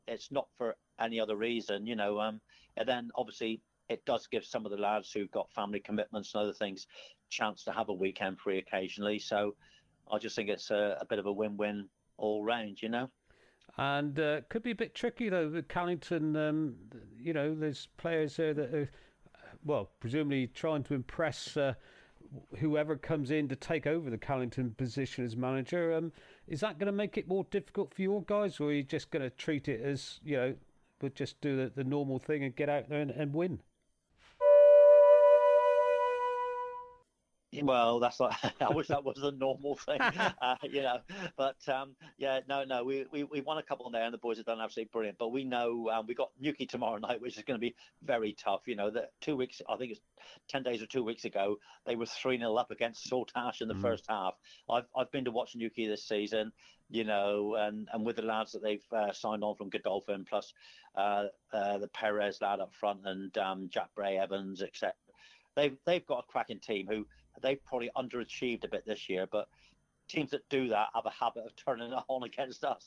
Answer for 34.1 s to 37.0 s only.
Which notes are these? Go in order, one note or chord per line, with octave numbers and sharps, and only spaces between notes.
B4 D5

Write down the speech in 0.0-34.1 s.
It's not for any other reason, you know. Um, and then obviously it does give some of the lads who've got family commitments and other things chance to have a weekend free occasionally. So I just think it's a, a bit of a win-win all round, you know. And uh, could be a bit tricky though. With Callington, um, you know, there's players there that are, well, presumably trying to impress. Uh, whoever comes in to take over the Callington position as manager. Um, is that going to make it more difficult for your guys, or are you just going to treat it as you know, but just do the, the normal thing and get out there and, and win?